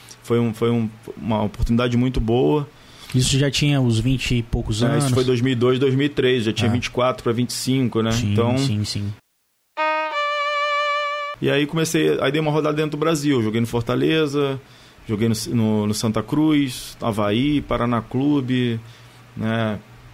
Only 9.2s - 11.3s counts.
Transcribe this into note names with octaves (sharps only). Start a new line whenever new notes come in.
D#4
D5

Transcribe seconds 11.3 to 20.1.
e aí comecei, aí dei uma rodada dentro do Brasil, joguei no Fortaleza, joguei no, no, no Santa Cruz, Havaí, Paraná Clube, né?